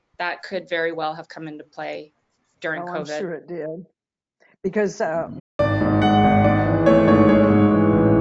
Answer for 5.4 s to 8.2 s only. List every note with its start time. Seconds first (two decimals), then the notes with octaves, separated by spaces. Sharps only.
5.59 G#1 D5
5.81 G#2
6.02 G#3 F#5
6.24 G#1
6.44 G#2 D5
6.65 E3
6.86 A3 C#5
7.08 G#2 C#5
7.29 G#3 C#5
7.50 G#2
7.71 E3
7.92 A1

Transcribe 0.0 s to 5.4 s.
that could very well have come into play during oh, COVID. I'm sure it did because uh, mm-hmm.